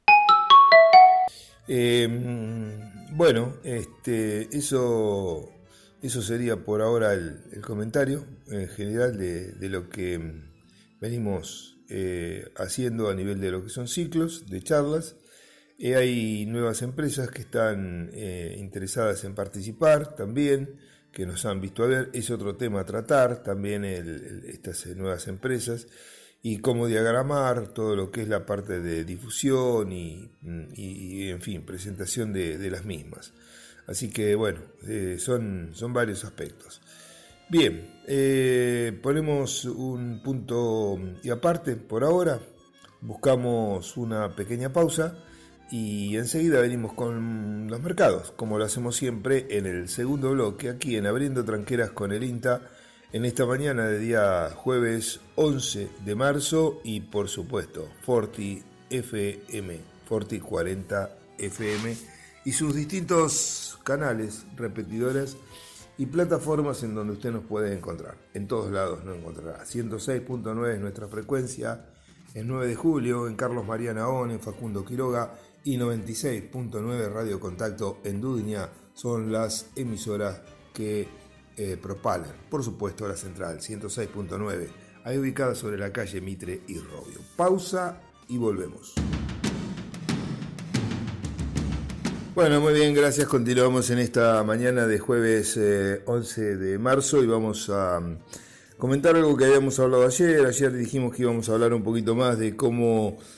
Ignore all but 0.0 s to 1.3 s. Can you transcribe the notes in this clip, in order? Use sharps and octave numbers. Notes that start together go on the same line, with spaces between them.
G#5
E6
C#6
E5
F#5